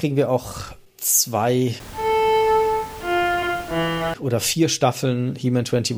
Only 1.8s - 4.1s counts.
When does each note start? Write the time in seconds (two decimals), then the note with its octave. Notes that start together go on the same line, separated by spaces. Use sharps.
1.96 A4
3.03 F4
3.70 E3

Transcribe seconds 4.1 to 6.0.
oder vier Staffeln He-Man 21